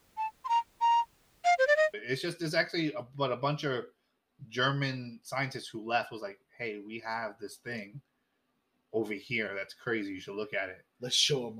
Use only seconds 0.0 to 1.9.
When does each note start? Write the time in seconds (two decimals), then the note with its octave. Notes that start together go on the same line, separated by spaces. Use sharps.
0.17 A5
0.45 C6
0.49 A#5
0.81 A#5
1.45 F5
1.58 C5
1.67 D5
1.76 D#5